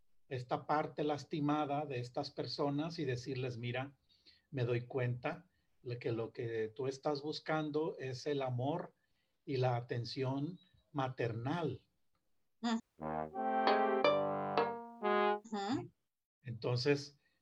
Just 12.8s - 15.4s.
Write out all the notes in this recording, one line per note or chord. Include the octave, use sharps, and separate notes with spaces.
D#2
A3 C4 G4
G#3
G2 D3 D5
A#3
G#3 F#4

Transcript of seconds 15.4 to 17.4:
Entonces,